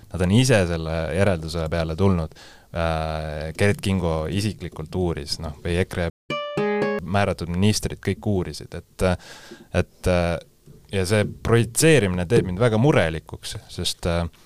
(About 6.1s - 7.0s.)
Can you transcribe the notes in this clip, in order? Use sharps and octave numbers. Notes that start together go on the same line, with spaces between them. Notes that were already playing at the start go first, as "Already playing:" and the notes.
D5
G#3
C#5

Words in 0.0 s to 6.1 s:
Nad on ise selle järelduse peale tulnud äh,, Gerd Kingo isiklikult uuris, noh, või EKRE